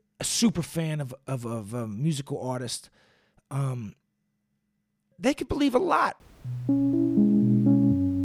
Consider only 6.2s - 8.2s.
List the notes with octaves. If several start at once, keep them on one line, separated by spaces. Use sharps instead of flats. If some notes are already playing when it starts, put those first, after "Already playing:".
B2
C#4
E4
G#3
B2
C#4
F#2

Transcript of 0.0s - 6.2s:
a super fan of, of, of a musical artist, um, they could believe a lot.